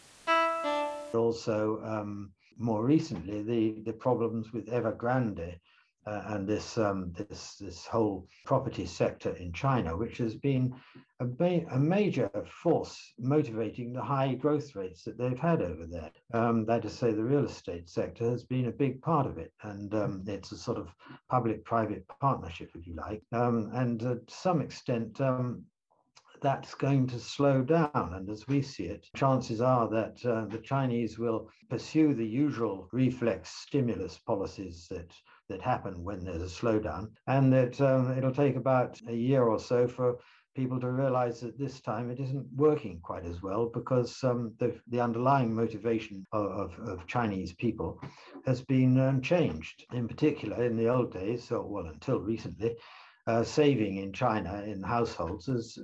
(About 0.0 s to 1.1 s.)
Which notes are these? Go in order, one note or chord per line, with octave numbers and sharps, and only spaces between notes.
E4
D4